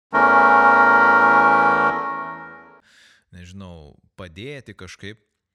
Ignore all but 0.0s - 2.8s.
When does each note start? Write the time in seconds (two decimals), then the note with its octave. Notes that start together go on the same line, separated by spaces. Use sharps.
0.13 E2 E3 A3 C#4 A#4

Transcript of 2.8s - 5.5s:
nežinau, padėti kažkaip,